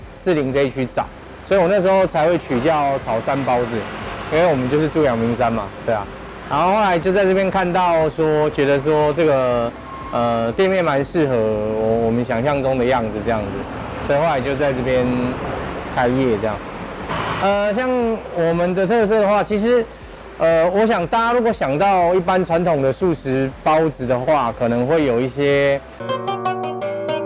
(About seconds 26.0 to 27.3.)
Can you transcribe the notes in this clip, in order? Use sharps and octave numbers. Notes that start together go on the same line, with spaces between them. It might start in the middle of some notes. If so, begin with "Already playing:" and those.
Already playing: A#2 F#3 A#3
C5
G4
F#4
D#4
A2 E3 G3
D#4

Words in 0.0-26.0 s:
四林这一区找，所以我那时候才会取叫草山包子，因为我们就是住阳明山嘛，对啊。然后后来就在这边看到说，觉得说这个呃店面蛮适合我我们想象中的样子这样子，所以后来就在这边开业这样。呃，像我们的特色的话，其实呃，我想大家如果想到一般传统的素食包子的话，可能会有一些。